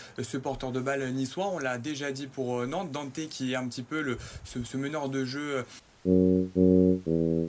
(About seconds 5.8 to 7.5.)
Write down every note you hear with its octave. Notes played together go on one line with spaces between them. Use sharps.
F#2
F#2
E2